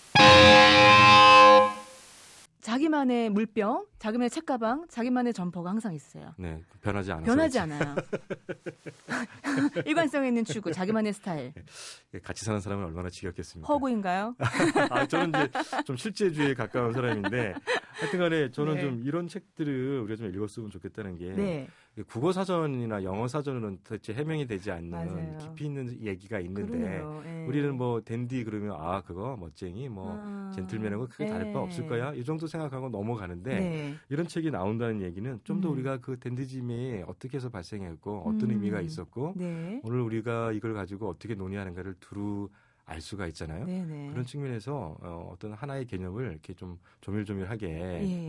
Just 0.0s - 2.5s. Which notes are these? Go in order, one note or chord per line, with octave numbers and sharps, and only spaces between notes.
C5 G#5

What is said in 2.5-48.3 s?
자기만의 물병, 자기만의 책가방, 자기만의 점퍼가 항상 있어요. 네, 변하지 않아서 변하지 않아요. 일관성 있는 추구, 자기만의 스타일. 예, 같이 사는 사람은 얼마나 지겹겠습니까? 허구인가요? 아, 저는 이제 좀 실제주의에 가까운 사람인데 하여튼간에 저는 네. 좀 이런 책들을 우리가 좀 읽었으면 좋겠다는 게 네. 국어 사전이나 영어 사전으로는 도대체 해명이 되지 않는 맞아요. 깊이 있는 얘기가 있는데. 예. 우리는 뭐 댄디 그러면 아 그거 멋쟁이 뭐 아, 젠틀맨하고 크게 다를 바 예. 없을 거야 이 정도 생각하고 넘어가는데 네. 이런 책이 나온다는 얘기는 좀더 음. 우리가 그 댄디즘이 어떻게 해서 발생했고 어떤 음. 의미가 있었고 네. 오늘 우리가 이걸 가지고 어떻게 논의하는가를 두루 알 수가 있잖아요. 네네. 그런 측면에서 어, 어떤 하나의 개념을 이렇게 좀 조밀조밀하게 예.